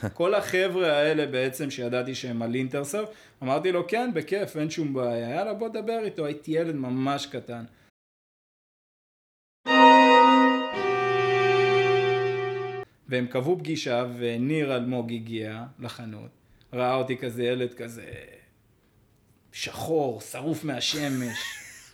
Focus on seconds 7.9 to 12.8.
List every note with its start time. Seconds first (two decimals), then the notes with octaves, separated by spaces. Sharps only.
9.66 C4 B4 D#5 A#5
10.74 B2 F#4 G4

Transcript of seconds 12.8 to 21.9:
והם קבעו פגישה וניר אלמוג הגיע לחנות, ראה אותי כזה ילד כזה שחור, שרוף מהשמש.